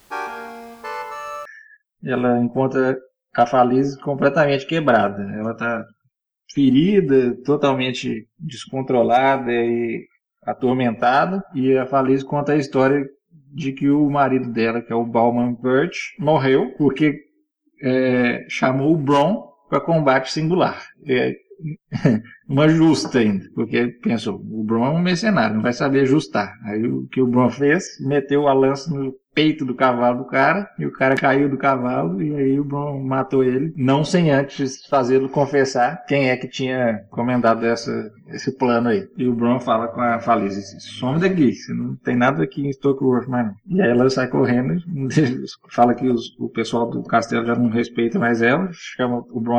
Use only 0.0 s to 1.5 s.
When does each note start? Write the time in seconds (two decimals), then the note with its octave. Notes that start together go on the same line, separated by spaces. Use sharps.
0.11 D4 F#4 G4 A#4 G5 G#5
0.27 A#3
0.84 A4 B4 D5 A5 C6
1.11 D5 E6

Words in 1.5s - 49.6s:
ela encontra a Feliz completamente quebrada. Ela está ferida, totalmente descontrolada e atormentada. E a Feliz conta a história de que o marido dela, que é o Bauman Birch, morreu porque é, chamou o Bron para combate singular. É uma justa ainda, porque pensou, o Bron é um mercenário, não vai saber ajustar. Aí o que o Bron fez, meteu a lança no peito do cavalo do cara, e o cara caiu do cavalo, e aí o Bron matou ele, não sem antes fazê-lo confessar quem é que tinha comendado essa, esse plano aí. E o Bron fala com a Falice, some daqui, você não tem nada aqui em Stokeworth mais não. E aí ela sai correndo, fala que os, o pessoal do castelo já não respeita mais ela, chama o Bron